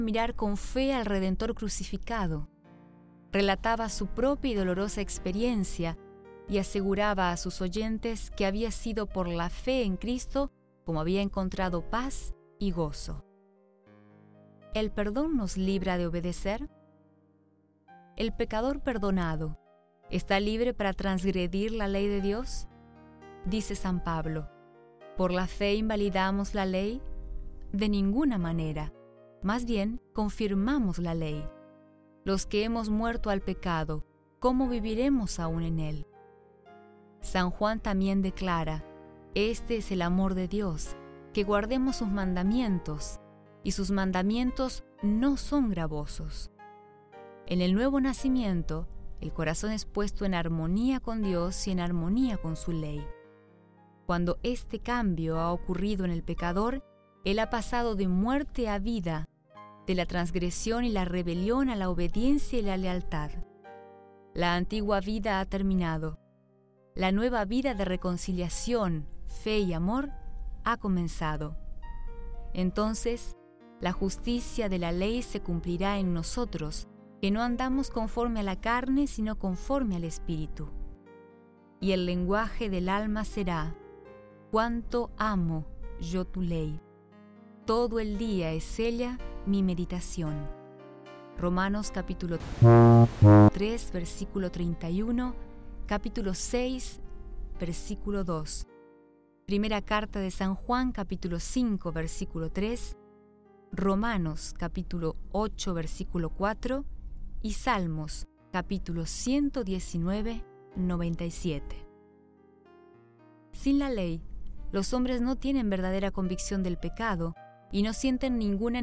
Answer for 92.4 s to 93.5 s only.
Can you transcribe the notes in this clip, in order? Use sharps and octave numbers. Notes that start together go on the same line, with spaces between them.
A#2
G#2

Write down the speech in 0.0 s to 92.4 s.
mirar con fe al Redentor crucificado. Relataba su propia y dolorosa experiencia y aseguraba a sus oyentes que había sido por la fe en Cristo como había encontrado paz y gozo. ¿El perdón nos libra de obedecer? ¿El pecador perdonado está libre para transgredir la ley de Dios? Dice San Pablo, ¿por la fe invalidamos la ley? De ninguna manera más bien confirmamos la ley. Los que hemos muerto al pecado, ¿cómo viviremos aún en él? San Juan también declara, este es el amor de Dios, que guardemos sus mandamientos, y sus mandamientos no son gravosos. En el nuevo nacimiento, el corazón es puesto en armonía con Dios y en armonía con su ley. Cuando este cambio ha ocurrido en el pecador, él ha pasado de muerte a vida, de la transgresión y la rebelión a la obediencia y la lealtad. La antigua vida ha terminado. La nueva vida de reconciliación, fe y amor ha comenzado. Entonces, la justicia de la ley se cumplirá en nosotros, que no andamos conforme a la carne, sino conforme al Espíritu. Y el lenguaje del alma será, cuánto amo yo tu ley. Todo el día es ella mi meditación. Romanos capítulo